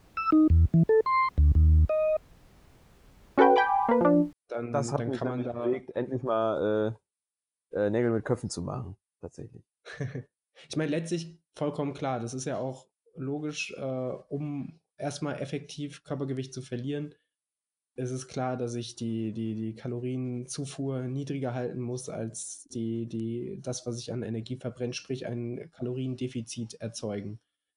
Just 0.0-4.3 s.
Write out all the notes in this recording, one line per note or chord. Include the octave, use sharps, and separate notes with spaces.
E6
D#4
E2
E3
A4
C6
D2
D#2
D#5
C#4 F#4 A4 B4 G5
G5 G#5 B5 D6
A#3 B4
F3 D4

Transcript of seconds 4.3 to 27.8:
Dann, das hat dann mich kann man da bewegt, endlich mal äh, äh, Nägel mit Köpfen zu machen, tatsächlich. ich meine, letztlich vollkommen klar. Das ist ja auch logisch, äh, um erstmal effektiv Körpergewicht zu verlieren, es ist klar, dass ich die, die, die Kalorienzufuhr niedriger halten muss als die, die, das, was ich an Energie verbrenne, sprich ein Kaloriendefizit erzeugen.